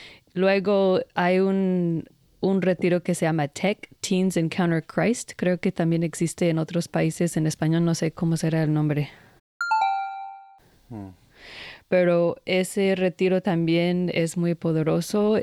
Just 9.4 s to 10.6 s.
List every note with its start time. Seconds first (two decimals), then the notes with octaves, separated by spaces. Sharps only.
9.61 F6
9.71 A5
9.81 G5